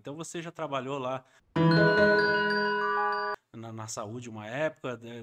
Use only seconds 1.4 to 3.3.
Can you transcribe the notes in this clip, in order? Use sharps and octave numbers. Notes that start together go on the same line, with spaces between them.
E3 B5
F#6
G#3
B5
G#3
F#6
G#6
B5
G#6
B5
D6
G#5
G#6